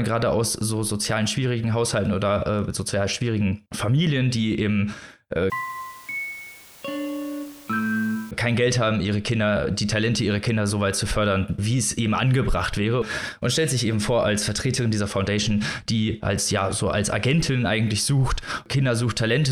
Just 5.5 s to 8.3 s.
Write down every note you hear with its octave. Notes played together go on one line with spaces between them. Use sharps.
C6 B6
C#7
D4 C#5
A2 E6 G6